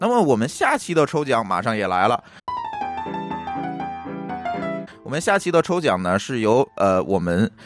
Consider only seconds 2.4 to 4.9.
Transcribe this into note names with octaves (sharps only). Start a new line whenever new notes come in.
B5
A#5
A5
G#5
E2 G5
A5
C#3 E3 G3
A5
E2 A5
G5
C#3 E3 G3
F#5
E2 G5
C#3 E3 G3
E2 F#5
F5
C#3 E3 G3
E5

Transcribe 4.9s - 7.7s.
我们下期的抽奖呢，是由呃我们